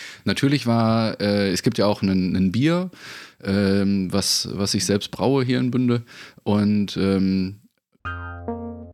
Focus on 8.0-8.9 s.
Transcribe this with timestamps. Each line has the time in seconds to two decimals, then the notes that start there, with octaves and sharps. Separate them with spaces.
8.05 F2 D#6 F6 G6
8.48 A#3